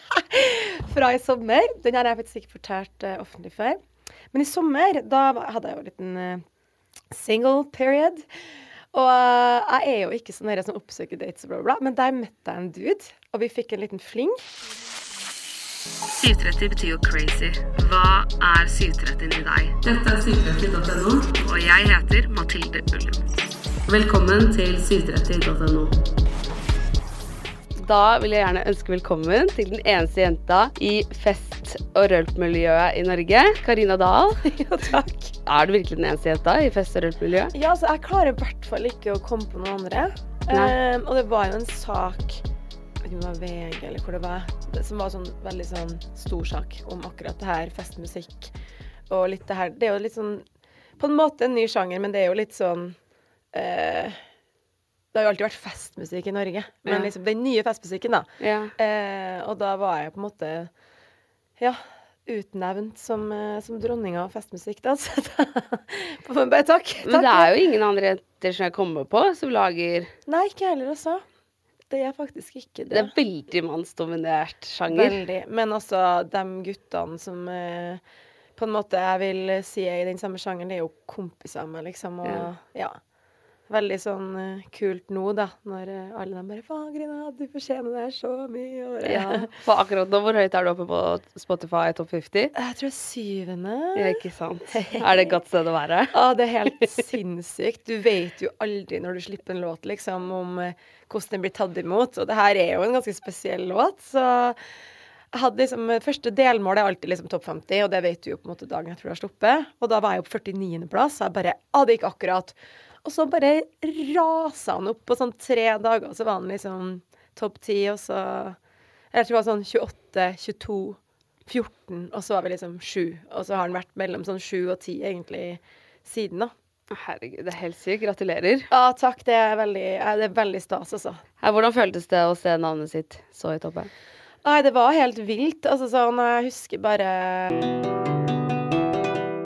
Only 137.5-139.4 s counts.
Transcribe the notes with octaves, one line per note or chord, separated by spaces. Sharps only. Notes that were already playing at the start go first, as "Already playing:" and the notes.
Already playing: B2 E3
B3
G3
D3
B3
B3
E3 E5
G3
B4
G3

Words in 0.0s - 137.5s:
Fra i sommer. Den har jeg faktisk ikke fortalt uh, offentlig før. Men i sommer, da hadde jeg jo en liten uh, single period. Og uh, jeg er jo ikke sånn som oppsøker dates og bla, bla, bla, men der møtte jeg en dude, og vi fikk en liten fling. 730 betyr jo crazy. Hva er 730 i deg? Dette er 730.no, og jeg heter Mathilde Ullum. Velkommen til 730.no. Da vil jeg gjerne ønske velkommen til den eneste jenta i fest- og rølpmiljøet i Norge. Karina Dahl. Ja, takk. Er du virkelig den eneste jenta i fest- og rølpmiljøet? Ja, altså, jeg klarer i hvert fall ikke å komme på noen andre. Um, og det var jo en sak ikke om det var VG eller hvor det var, som var sånn veldig sånn stor sak om akkurat det her, festmusikk og litt det her. Det er jo litt sånn På en måte en ny sjanger, men det er jo litt sånn uh, det har jo alltid vært festmusikk i Norge, men liksom den nye festmusikken, da. Ja. Eh, og da var jeg på en måte ja, utnevnt som, eh, som dronninga av festmusikk, da. Så da bare takk. Men det er jo ingen andre jenter som jeg kommer på, som lager Nei, ikke heller, altså. Det er faktisk ikke Det det. er veldig mannsdominert sjanger. Veldig. Men også de guttene som eh, på en måte jeg vil si er i den samme sjangeren, det er jo kompiser med, liksom. Og Ja. ja. Veldig sånn uh, kult nå, da, når uh, alle de bare 'Faen, Grina, du fortjener det så mye', og ja. Ja. For akkurat nå, hvor høyt er du oppe på Spotify topp 50? Jeg tror det er syvende. Ja, ikke sant. Er det et godt sted å være? Ja, det er helt sinnssykt. Du vet jo aldri når du slipper en låt, liksom, om uh, hvordan den blir tatt imot. Og det her er jo en ganske spesiell låt, så jeg hadde liksom Første delmål er alltid liksom topp 50, og det vet du jo på en måte dagen etter du har sluppet. Og da var jeg jo på 49.-plass, så jeg bare ah, det gikk akkurat. Og så bare rasa han opp på sånn tre dager, og så var han liksom topp ti, og så Jeg tror det var sånn 28, 22 14, og så var vi liksom 7. Og så har han vært mellom sånn 7 og 10 egentlig siden, da. Herregud, det er helt sykt. Gratulerer. Ja, takk. Det er veldig, det er veldig stas, altså. Hvordan føltes det å se navnet sitt så i toppen? Nei, det var helt vilt. Altså sånn, jeg husker bare